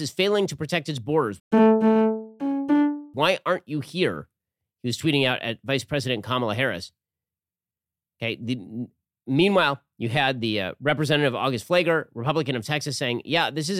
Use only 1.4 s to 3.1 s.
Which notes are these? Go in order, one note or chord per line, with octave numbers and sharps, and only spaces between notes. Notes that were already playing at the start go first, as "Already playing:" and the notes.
A3
A3
C#4
D4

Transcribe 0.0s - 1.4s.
is failing to protect its borders.